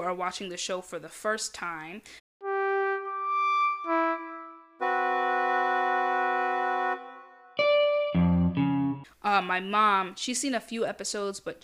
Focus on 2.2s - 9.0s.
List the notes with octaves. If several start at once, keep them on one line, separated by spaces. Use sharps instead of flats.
G4
D6
E4
C4 F#4 B4
D5
F2
C#3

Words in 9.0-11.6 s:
Uh, my mom, she's seen a few episodes, but